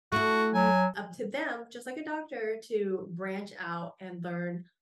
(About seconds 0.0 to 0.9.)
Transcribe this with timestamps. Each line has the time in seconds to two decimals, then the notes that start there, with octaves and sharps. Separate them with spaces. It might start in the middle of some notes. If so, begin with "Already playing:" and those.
0.12 A3 E4 F#4
0.54 F#3 G#5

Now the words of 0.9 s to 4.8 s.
up to them, just like a doctor, to branch out and learn